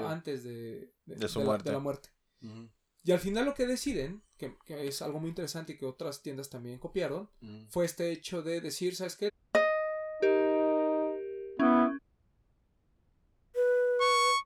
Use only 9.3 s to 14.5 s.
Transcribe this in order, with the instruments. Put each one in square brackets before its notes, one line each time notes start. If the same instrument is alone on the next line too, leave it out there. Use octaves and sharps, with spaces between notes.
[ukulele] D#5
[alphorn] D#4 [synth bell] G4 A#4
[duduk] B3 [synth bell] C#4 [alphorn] E4
[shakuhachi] B4
[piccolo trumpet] C#6